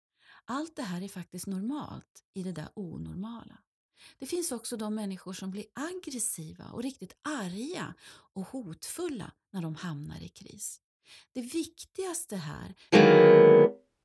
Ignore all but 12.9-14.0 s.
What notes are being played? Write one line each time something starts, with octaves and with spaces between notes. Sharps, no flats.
D3 D#3 F#3 G#3 A#3 B3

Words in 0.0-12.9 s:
Allt det här är faktiskt normalt i det där onormala. Det finns också de människor som blir aggressiva och riktigt arga och hotfulla när de hamnar i kris. Det viktigaste här